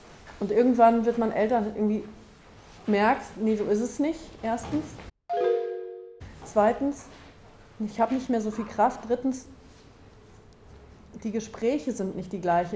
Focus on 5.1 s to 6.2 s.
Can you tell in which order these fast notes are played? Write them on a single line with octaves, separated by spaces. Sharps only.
F5 G#4 B4 F#4 A#4